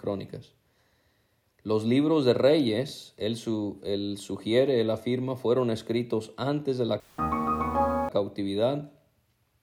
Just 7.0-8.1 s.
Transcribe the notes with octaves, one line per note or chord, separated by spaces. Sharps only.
D#2 D#6
D#2 C#6
D#2 D#6
B3 C#6
C#4 G#5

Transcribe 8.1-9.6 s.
cautividad